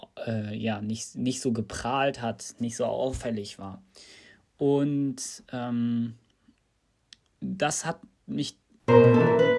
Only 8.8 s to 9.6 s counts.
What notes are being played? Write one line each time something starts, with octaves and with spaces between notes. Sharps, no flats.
B2 A#4 C5
B2
A4
E3
A#4
B4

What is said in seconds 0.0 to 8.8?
äh, ja, nicht, nicht so geprahlt hat, nicht so auffällig war. Und ähm, das hat mich